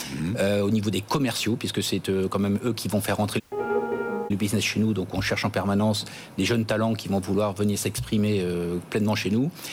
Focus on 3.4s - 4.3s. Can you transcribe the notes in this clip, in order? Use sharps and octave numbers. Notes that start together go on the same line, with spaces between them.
G#4
A#3 A#4
G#4
A#3 A#4
A#3 A#4
G#3 G#4